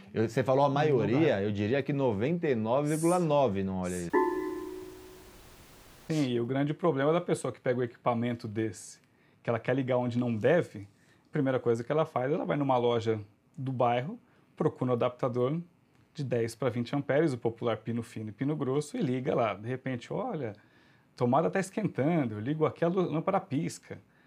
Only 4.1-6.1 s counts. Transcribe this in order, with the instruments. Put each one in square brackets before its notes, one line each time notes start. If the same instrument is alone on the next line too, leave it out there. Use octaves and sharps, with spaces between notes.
[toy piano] D#4 F4 F#4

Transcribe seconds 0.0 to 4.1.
Eu- você falou a maioria, eu diria que 99,9 não olha isso.